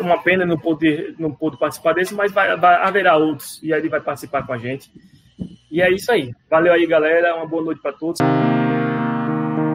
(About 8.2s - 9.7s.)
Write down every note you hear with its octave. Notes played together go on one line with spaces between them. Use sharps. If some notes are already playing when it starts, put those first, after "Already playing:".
Already playing: C3 D#3 F5
A#3
A#3
A#3
D#3
D#3